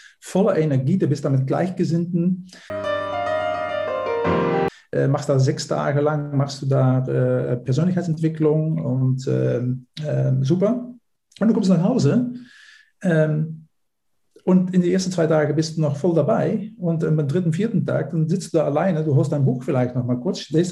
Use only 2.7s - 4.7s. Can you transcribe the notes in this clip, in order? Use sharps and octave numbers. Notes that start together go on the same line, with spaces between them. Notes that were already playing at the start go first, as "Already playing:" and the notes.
Already playing: G2 G3 D#5
D5
F5
D#5
F5
D#5
D5
C5
A#4
F2 C3 D#3 G3 A#3 C5
G4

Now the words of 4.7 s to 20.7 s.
äh, machst da sechs Tage lang, machst du da äh, Persönlichkeitsentwicklung und äh, super. Und du kommst nach Hause ähm, und in den ersten zwei Tagen bist du noch voll dabei und am dritten, vierten Tag, dann sitzt du da alleine, du hast dein Buch vielleicht noch mal kurz, lest